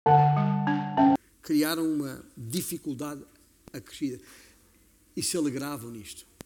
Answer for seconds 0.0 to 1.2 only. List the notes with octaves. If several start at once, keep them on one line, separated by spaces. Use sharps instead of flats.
D3 F#5 A5
G3
D4
C#4 E5 G5